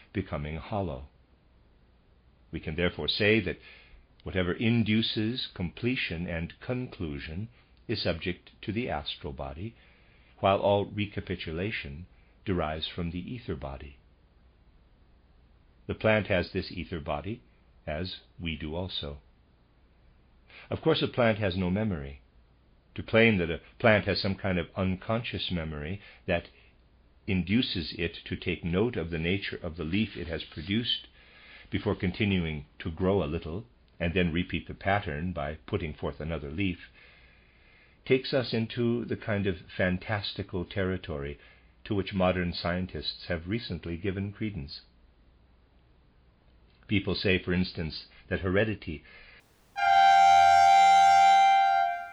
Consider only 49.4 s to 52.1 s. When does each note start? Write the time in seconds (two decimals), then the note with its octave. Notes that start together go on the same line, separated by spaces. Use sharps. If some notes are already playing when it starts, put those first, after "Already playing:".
49.78 F5 G5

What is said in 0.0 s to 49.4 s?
becoming hollow. We can therefore say that whatever induces completion and conclusion is subject to the astral body, while all recapitulation derives from the ether body. The plant has this ether body, as we do also. Of course, a plant has no memory. To claim that a plant has some kind of unconscious memory that induces it to take note of the nature of the leaf it has produced before continuing to grow a little and then repeat the pattern by putting forth another leaf, takes us into the kind of fantastical territory to which modern scientists have recently given credence. People say, for instance, that heredity